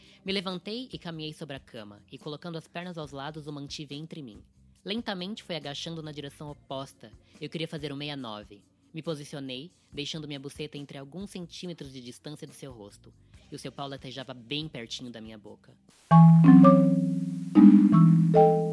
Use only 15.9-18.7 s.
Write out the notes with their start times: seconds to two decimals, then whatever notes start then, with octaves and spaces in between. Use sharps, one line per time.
16.11 E3 G#5 C#6
16.44 F#3 C4 C#4
16.63 C#5 D6
17.55 G3 G#3 B3 D4 D#4
17.92 E3 C#6 E6
18.34 A4 D#5 G5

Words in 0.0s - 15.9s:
Me levantei e caminhei sobre a cama, e colocando as pernas aos lados o mantive entre mim. Lentamente fui agachando na direção oposta. Eu queria fazer um 69. Me posicionei, deixando minha buceta entre alguns centímetros de distância do seu rosto, e o seu pau latejava bem pertinho da minha boca.